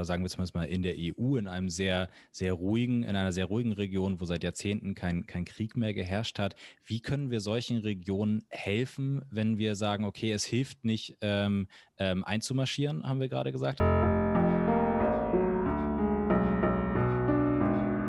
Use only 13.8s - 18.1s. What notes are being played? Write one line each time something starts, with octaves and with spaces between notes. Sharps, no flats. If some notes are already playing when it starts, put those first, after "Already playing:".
Already playing: F1
F1
F2
A#3
A1
F#3
D2
G#3
B1
B1
B2
D4
G#1